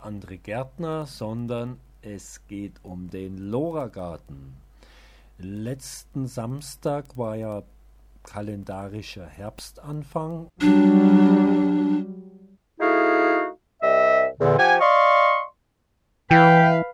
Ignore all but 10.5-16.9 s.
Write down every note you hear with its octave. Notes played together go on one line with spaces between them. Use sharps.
F#3 G3 D4
A3 D#4 E4 F#4 G#4 F5
C2 G3 D#5 E5
E2 A#2 D3
F3 G4 F#5 G#5
D5 D#5 F5 C6 C#6
E3 B4 F5 G5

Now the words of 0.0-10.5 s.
andere Gärtner, sondern es geht um den Lora Garten. Letzten Samstag war ja kalendarischer Herbstanfang